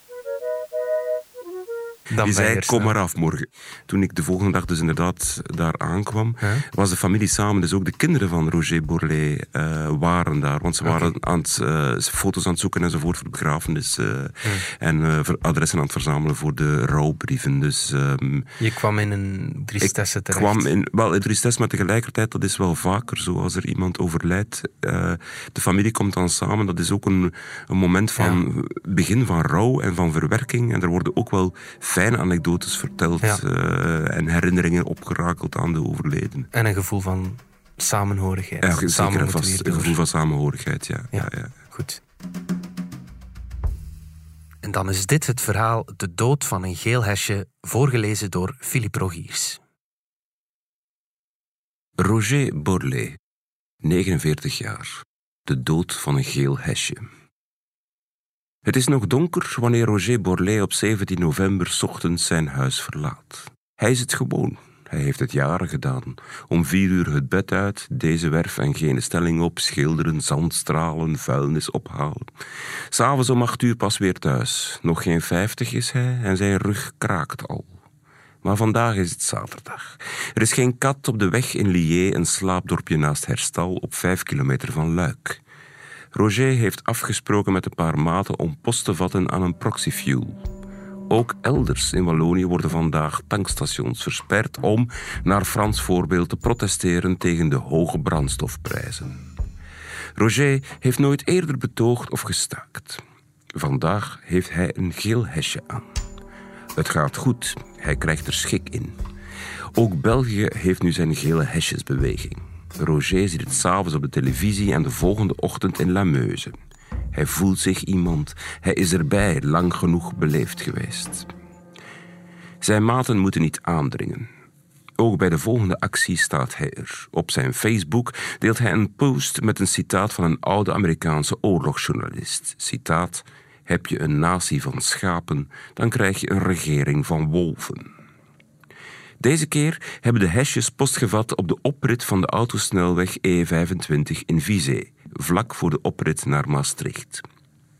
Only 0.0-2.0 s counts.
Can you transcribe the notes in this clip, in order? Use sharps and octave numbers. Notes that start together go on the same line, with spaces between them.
B4
A#4 C#5
B4 D#5
B4 D#5
B4
F4
F#4
A#4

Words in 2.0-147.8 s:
Dan die zei, kom maar af morgen. Toen ik de volgende dag dus inderdaad daar aankwam, was de familie samen. Dus ook de kinderen van Roger Borlet eh, waren daar. Want ze waren aan het, eh, foto's aan het zoeken enzovoort voor begrafenis. eh, En adressen aan het verzamelen voor de rouwbrieven. Dus ehm, Je kwam in een tristesse ik terecht. kwam in, wel in tristesse, maar tegelijkertijd, dat is wel vaker zo als er iemand overlijdt. de familie komt dan samen, dat is ook een, een moment van begin van rouw en van verwerking. En er worden ook wel fijne anekdotes verteld Ja. en herinneringen opgerakeld aan de overleden. En een gevoel van samenhorigheid. Ja, Samen zeker vast een gevoel van samenhorigheid, ja. Ja. ja. ja. Goed. En dan is dit het verhaal De dood van een geel hesje, voorgelezen door Philippe Rogiers. Roger Borlet, 49 jaar. De dood van een geel hesje. Het is nog donker wanneer Roger Borlet op 17 november 's ochtends zijn huis verlaat. Hij is het gewoon. Hij heeft het jaren gedaan. Om vier uur het bed uit, deze werf en gene stelling op, schilderen, zandstralen, vuilnis ophalen. S'avonds om acht uur pas weer thuis. Nog geen vijftig is hij en zijn rug kraakt al. Maar vandaag is het zaterdag. Er is geen kat op de weg in Lié, een slaapdorpje naast Herstal op vijf kilometer van Luik. Roger heeft afgesproken met een paar maten om post te vatten aan een proxyfuel. Ook elders in Wallonië worden vandaag tankstations versperd om, naar Frans voorbeeld, te protesteren tegen de hoge brandstofprijzen. Roger heeft nooit eerder betoogd of gestaakt. Vandaag heeft hij een geel hesje aan. Het gaat goed, hij krijgt er schik in. Ook België heeft nu zijn gele hesjesbeweging. Roger ziet het s'avonds op de televisie en de volgende ochtend in La Meuse. Hij voelt zich iemand. Hij is erbij, lang genoeg beleefd geweest. Zijn maten moeten niet aandringen. Ook bij de volgende actie staat hij er. Op zijn Facebook deelt hij een post met een citaat van een oude Amerikaanse oorlogsjournalist. Citaat: Heb je een natie van schapen, dan krijg je een regering van wolven. Deze keer hebben de hesjes postgevat op de oprit van de autosnelweg E25 in Vizé, vlak voor de oprit naar Maastricht.